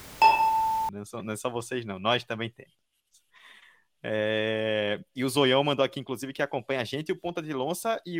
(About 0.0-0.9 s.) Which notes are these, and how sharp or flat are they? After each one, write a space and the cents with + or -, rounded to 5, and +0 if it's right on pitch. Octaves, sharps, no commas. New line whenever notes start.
A5 +15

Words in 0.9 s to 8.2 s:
Não, só, não é só vocês, não. Nós também temos. É... E o Zoião mandou aqui, inclusive, que acompanha a gente, o Ponta de Lonça e